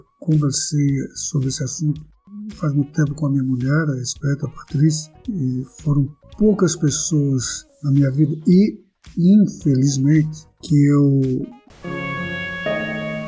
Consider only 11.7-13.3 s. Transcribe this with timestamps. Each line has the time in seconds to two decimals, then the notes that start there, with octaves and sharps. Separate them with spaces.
11.84 C#3 F3 C#5
12.14 F#2 F3
12.66 D#3 A3 D#5 G5